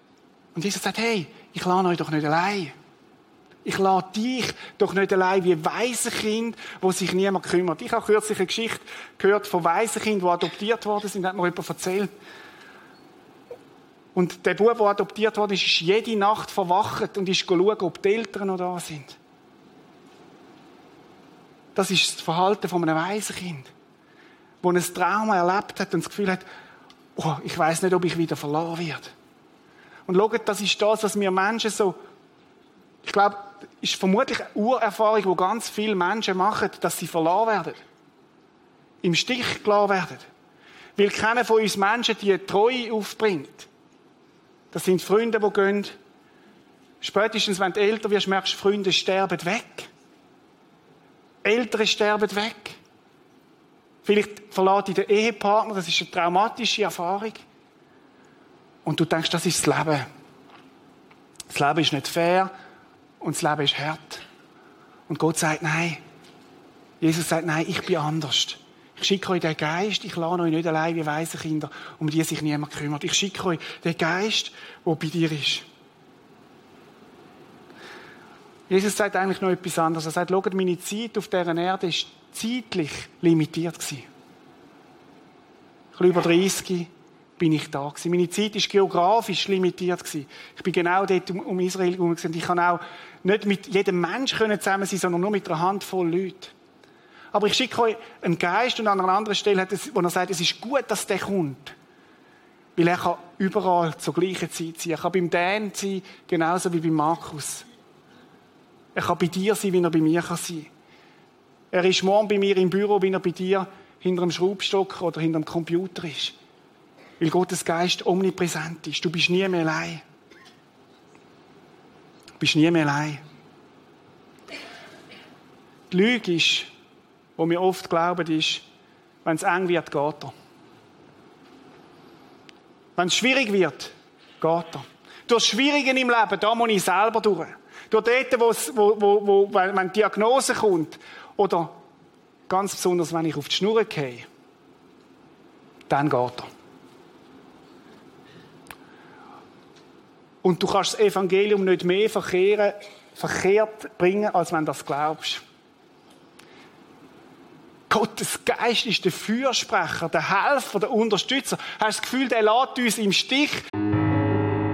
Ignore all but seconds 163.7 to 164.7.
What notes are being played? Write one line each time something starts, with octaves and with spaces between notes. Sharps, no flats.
G#2
G#1
C#4
G3
G#2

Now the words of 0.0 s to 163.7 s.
und Jesus sagt, hey, ich lade euch doch nicht allein. Ich lade dich doch nicht allein wie Waisenkind, wo sich niemand kümmert. Ich habe kürzlich eine Geschichte gehört von Waisenkind, die adoptiert worden sind, hat mir jemand erzählt. Und der Bub, der adoptiert wurde, ist jede Nacht verwacht und ist schauen, ob die Eltern noch da sind. Das ist das Verhalten von einem Waisenkind, wo ein Trauma erlebt hat und das Gefühl hat, oh, ich weiß nicht, ob ich wieder verloren werde. Und schaut, das ist das, was wir Menschen so, ich glaube, ist vermutlich eine Urerfahrung, wo ganz viele Menschen machen, dass sie verloren werden. Im Stich gelassen werden. Weil keiner von uns Menschen die Treue aufbringt. Das sind Freunde, die gehen. Spätestens, wenn du älter wirst, merkst du, Freunde sterben weg. Ältere sterben weg. Vielleicht verlässt dich der Ehepartner, das ist eine traumatische Erfahrung. Und du denkst, das ist das Leben. Das Leben ist nicht fair und das Leben ist hart. Und Gott sagt nein. Jesus sagt nein, ich bin anders. Ich schicke euch den Geist, ich lade euch nicht allein wie weise Kinder, um die sich niemand kümmert. Ich schicke euch den Geist, der bei dir ist. Jesus sagt eigentlich noch etwas anderes. Er sagt, schaut, meine Zeit auf dieser Erde ist zeitlich limitiert gewesen. Ich über 30 bin ich da gewesen. Meine Zeit ist geografisch limitiert gewesen. Ich bin genau dort um, um Israel herum Ich kann auch nicht mit jedem Mensch zusammen sein, sondern nur mit einer Handvoll Leuten. Aber ich schicke euch einen Geist und an einer anderen Stelle, wo er sagt, es ist gut, dass der kommt. Weil er kann überall zur gleichen Zeit sein. Er kann beim Dan sein, genauso wie beim Markus. Er kann bei dir sein, wie er bei mir kann sein. Er ist morgen bei mir im Büro, wie er bei dir hinter dem Schraubstock oder hinter dem Computer ist. Weil Gottes Geist omnipräsent ist. Du bist nie mehr allein. Du bist nie mehr allein. Die Lüge ist, wo wir oft glauben, ist, wenn es eng wird, geht er. Wenn es schwierig wird, geht er. Durch Schwierigen im Leben, da muss ich selber durch. Durch dort, wo, wo, wo, wenn Diagnose kommt, oder ganz besonders, wenn ich auf die Schnur gehe, dann geht er. Und du kannst das Evangelium nicht mehr verkehren, verkehrt bringen, als wenn du das glaubst. Gottes Geist ist der Fürsprecher, der Helfer, der Unterstützer. Hast du das Gefühl, der lässt uns im Stich